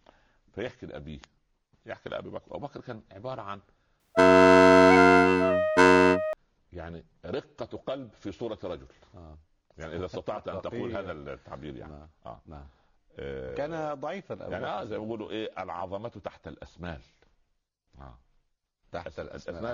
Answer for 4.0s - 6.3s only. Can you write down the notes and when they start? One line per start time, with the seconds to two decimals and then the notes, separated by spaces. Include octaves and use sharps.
4.17 F#2 E5
4.91 F#5
4.97 F5
5.40 E5
5.50 D#5
5.77 F#2